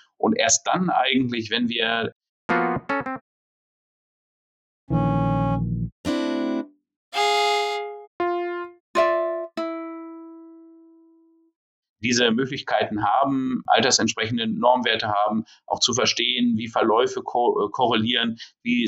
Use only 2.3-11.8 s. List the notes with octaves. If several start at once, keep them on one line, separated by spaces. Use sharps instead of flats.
F3 A#3 B3 F4 F#4
C#4 A4
C4
A#1 D#3 E3 C#4
A3 C4 D4 E4 F#4
G#4 F5
F4
F4 D5 E5
E4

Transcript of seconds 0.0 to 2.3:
Und erst dann eigentlich, wenn wir